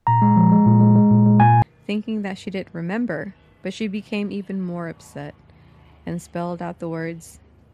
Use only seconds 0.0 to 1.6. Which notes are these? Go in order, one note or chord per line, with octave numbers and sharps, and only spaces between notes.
A#2 A#5
G#3
F3
G#3
A#2
G#3
G#3
A#2
G#3
A#2 G#5